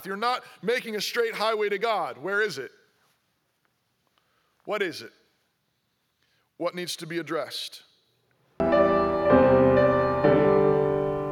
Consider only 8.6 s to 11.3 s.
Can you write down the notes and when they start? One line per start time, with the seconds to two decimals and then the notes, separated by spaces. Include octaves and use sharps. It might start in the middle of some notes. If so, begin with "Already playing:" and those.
Already playing: E2 E3 G3 E5
8.72 D5
9.25 D5
9.30 E2 C3 G3 C5
9.77 D5
10.24 D3 G3 D5